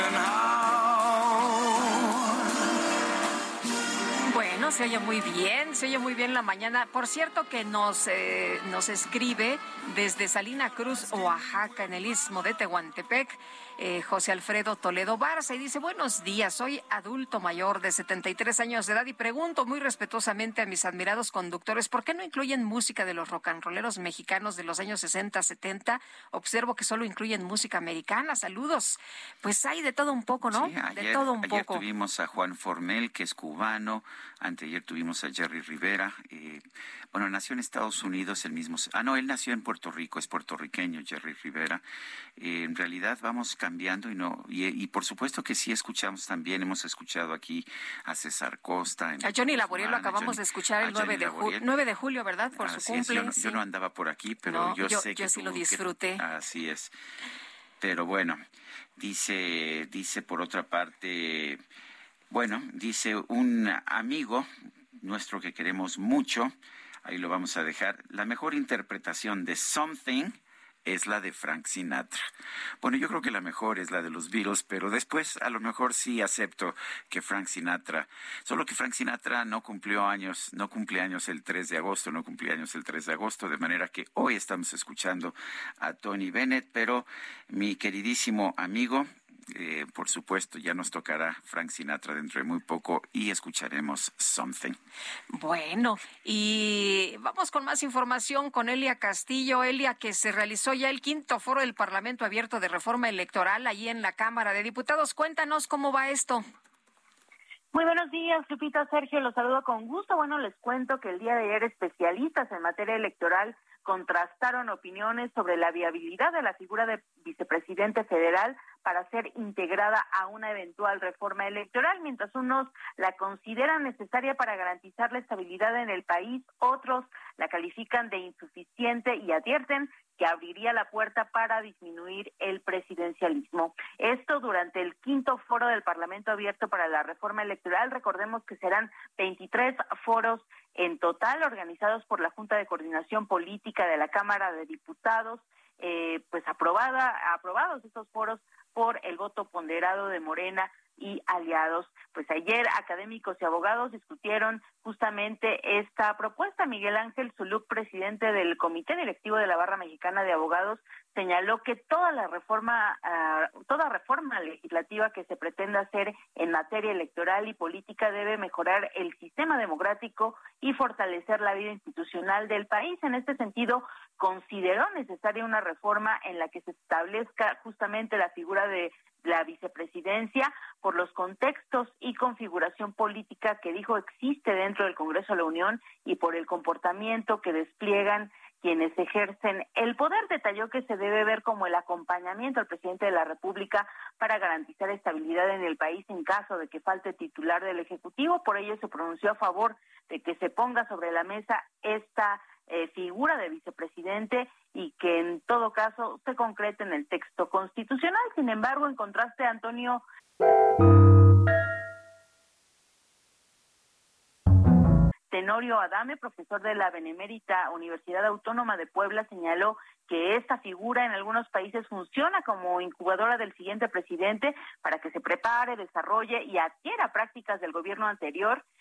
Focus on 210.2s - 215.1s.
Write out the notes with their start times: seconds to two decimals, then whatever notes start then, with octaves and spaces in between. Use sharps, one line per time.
210.40 G4 A4 B4 E5 F5 G5
210.79 G2 E4 A#4 D#6
211.47 E5 F6 G#6 A#6
214.46 F#2
214.64 E2 G#2 F3 B3
214.84 A1 E2 C#3 E3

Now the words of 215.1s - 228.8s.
Tenorio Adame, profesor de la Benemérita Universidad Autónoma de Puebla, señaló que esta figura en algunos países funciona como incubadora del siguiente presidente para que se prepare, desarrolle y adquiera prácticas del gobierno anterior,